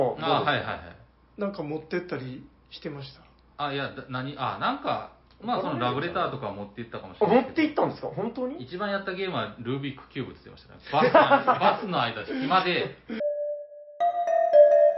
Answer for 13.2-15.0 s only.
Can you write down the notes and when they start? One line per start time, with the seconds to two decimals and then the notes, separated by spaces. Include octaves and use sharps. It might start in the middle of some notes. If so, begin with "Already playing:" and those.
Already playing: D5
14.00 F5
14.27 E5
14.53 D5
14.71 E5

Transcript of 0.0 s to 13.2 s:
あはいはいはいなんか持ってったりしてました。あ、いや、だ何、あ、なんか、まあそのラブレターとかは持っていったかもしれないですけど。って行ったんですか？本当に？い一番やったゲームはルービックキューブって言ってましたね。バスのバスの間、暇で、